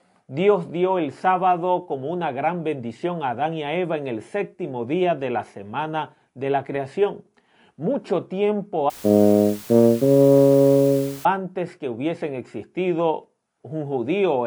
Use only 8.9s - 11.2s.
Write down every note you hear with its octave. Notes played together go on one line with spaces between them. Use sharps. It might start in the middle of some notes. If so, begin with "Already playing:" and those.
G#2
A#2
C#3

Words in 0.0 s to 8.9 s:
Dios dio el sábado como una gran bendición a Adán y a Eva en el séptimo día de la semana de la creación, mucho tiempo